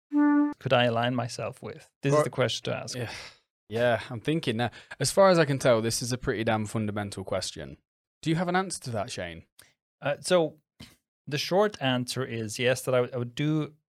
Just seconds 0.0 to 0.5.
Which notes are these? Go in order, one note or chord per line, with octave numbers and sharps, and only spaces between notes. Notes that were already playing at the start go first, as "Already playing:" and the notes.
D4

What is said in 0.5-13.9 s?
could I align myself with. This Or- is the question to ask. Yeah. Yeah, I'm thinking now. As far as I can tell, this is a pretty damn fundamental question. Do you have an answer to that, Shane? Uh, so the short answer is yes, that I would, I would do